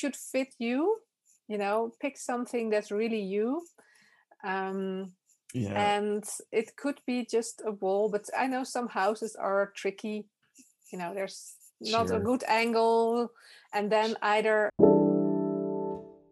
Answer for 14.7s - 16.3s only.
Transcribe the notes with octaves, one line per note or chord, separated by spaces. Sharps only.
E3 G3 D4 A4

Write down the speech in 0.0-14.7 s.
should fit you you know pick something that's really you um, yeah. and it could be just a wall but i know some houses are tricky you know there's not sure. a good angle and then either